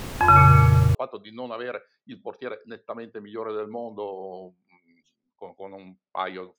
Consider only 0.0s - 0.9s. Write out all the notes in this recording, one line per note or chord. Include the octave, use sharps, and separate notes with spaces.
F2
C#3
A#2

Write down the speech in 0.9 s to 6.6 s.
fatto di non avere il portiere nettamente migliore del mondo, con, con un paio